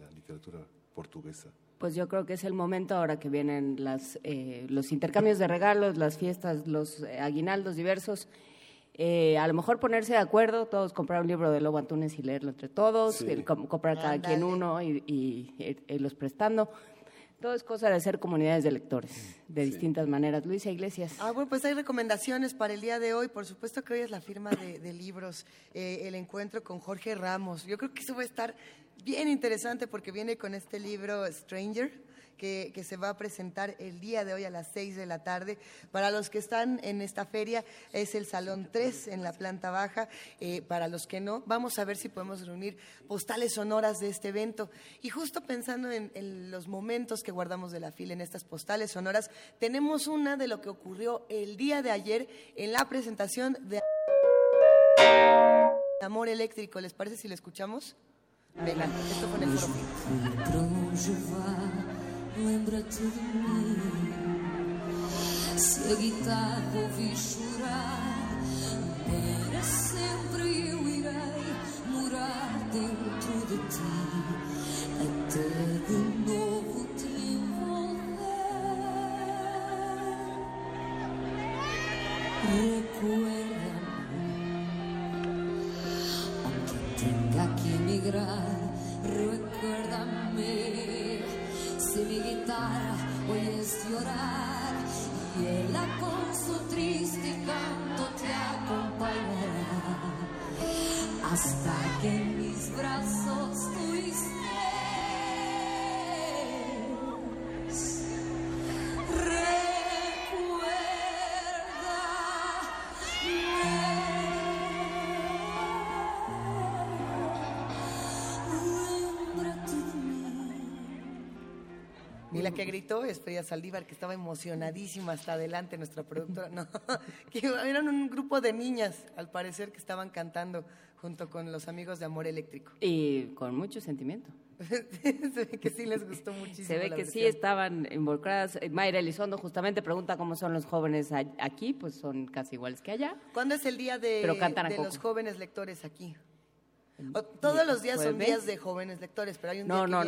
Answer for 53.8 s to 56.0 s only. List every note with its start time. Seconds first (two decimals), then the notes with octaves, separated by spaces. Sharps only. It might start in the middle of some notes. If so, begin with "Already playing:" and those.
Already playing: D#5
54.08 C#5
54.23 B4
54.53 C#5
54.61 D#5
54.70 C#5
54.97 A#3 D#4 G4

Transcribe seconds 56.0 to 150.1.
Amor Eléctrico. ¿Les parece si la escuchamos? Venga, esto en el lembra-te de mim. Se a guitarra ouvir chorar, para sempre eu irei morar dentro de ti, até de novo te envolver. Mi guitarra hoy es llorar gritó es Frida Saldívar, que estaba emocionadísima hasta adelante, nuestra productora. No, que eran un grupo de niñas, al parecer, que estaban cantando junto con los amigos de Amor Eléctrico. Y con mucho sentimiento. Se ve que sí les gustó muchísimo. Se ve que sí estaban involucradas. Mayra Elizondo justamente pregunta cómo son los jóvenes aquí, pues son casi iguales que allá. ¿Cuándo es el día de, Pero los jóvenes lectores aquí? O- todos los días son días de jóvenes lectores, pero hay un No, día que